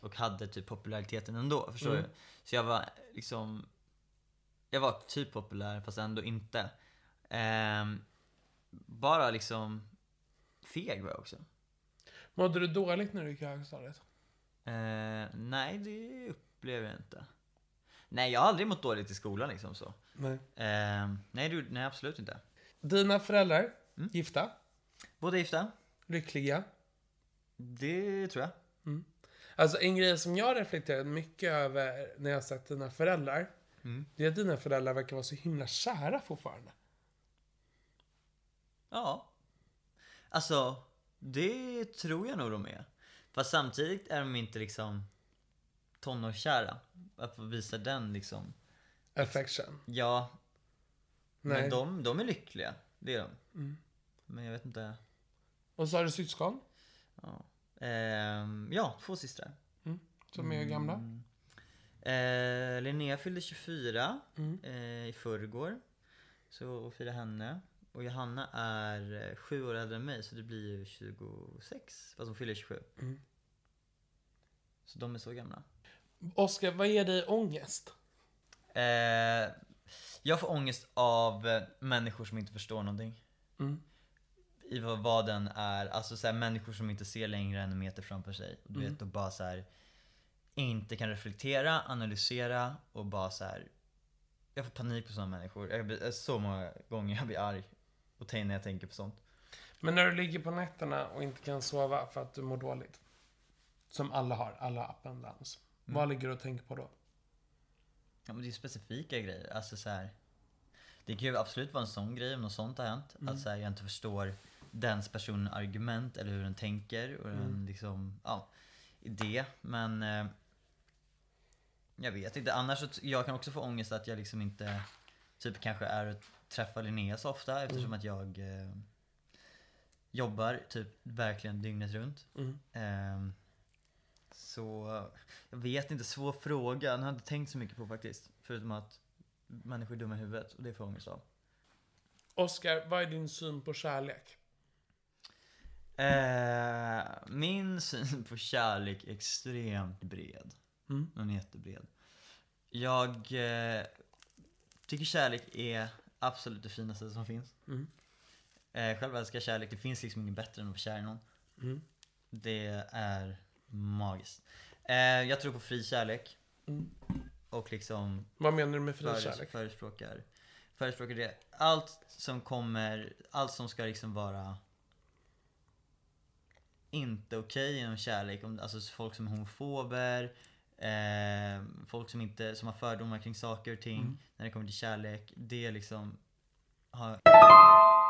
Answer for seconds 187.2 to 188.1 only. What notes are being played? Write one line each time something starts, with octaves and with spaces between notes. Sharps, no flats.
E5
A5
D#6
C6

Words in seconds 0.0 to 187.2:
och hade typ populariteten ändå, förstår du? Så jag var liksom... Jag var typ populär fast ändå inte. Eh, bara liksom... Feg var jag också. Mådde du dåligt när du gick i högstadiet? Eh, nej, det upplever jag inte. Nej, jag har aldrig mått dåligt i skolan liksom så. Nej. Eh, nej, du, nej, absolut inte. Dina föräldrar, Mm. gifta, Båda gifta? lyckliga. Det tror jag. Alltså en grej som jag reflekterat mycket över när jag sett dina föräldrar. Mm. Det är att dina föräldrar verkar vara så himla kära fortfarande. Ja. Alltså, det tror jag nog de är. Fast samtidigt är de inte liksom tonårskära. Att få visa den liksom. Affection. Ja, Nej. men de, de är lyckliga. Det är de. Men jag vet inte. Och så har du syskon. Ja, Ehm, ja två systrar. Som är gamla. Eh, Linnea fyllde 24 eh, i förrgår. Så fira henne. Och Johanna är eh, sju år äldre än mig så det blir ju 26. Fast hon fyller 27. Så de är så gamla. Oskar, vad ger dig ångest? Eh, jag får ångest av eh, människor som inte förstår någonting. I vad, vad den är. Alltså så här, människor som inte ser längre än en meter framför sig. Du vet, och bara så här, inte kan reflektera, analysera och bara så här. Jag får panik på sådana människor. Jag blir, så många gånger jag blir arg och tänker när jag tänker på sånt. Men när du ligger på nätterna och inte kan sova för att du mår dåligt. Som alla har, alla up and downs. Vad ligger du och tänker på då? Ja men det är specifika grejer. Alltså så här. Det kan ju absolut vara en sån grej om något sånt har hänt. Att så här, jag inte förstår dens personens argument eller hur den tänker och den liksom, ja, idé. Men eh, jag vet inte. Annars så jag kan också få ångest att jag liksom inte typ kanske är och träffar Linnea så ofta eftersom att jag eh, jobbar typ verkligen dygnet runt. Ehm, så jag vet inte, svår fråga. Den har jag inte tänkt så mycket på faktiskt. Förutom att människor är dumma i huvudet och det får jag ångest av. Oskar, vad är din syn på kärlek? Eh, min syn på kärlek är extremt bred. Den är jättebred. Jag eh, tycker kärlek är absolut det finaste som finns. Eh, själv älskar jag kärlek. Det finns liksom inget bättre än att vara kär i någon. Det är magiskt. Eh, jag tror på fri kärlek. Och liksom Vad menar du med fri föres- kärlek? förespråkar förespråkar det. Allt som kommer, allt som ska liksom vara inte okej inom kärlek. Alltså folk som är homofober, eh, folk som, inte, som har fördomar kring saker och ting när det kommer till kärlek. Det liksom har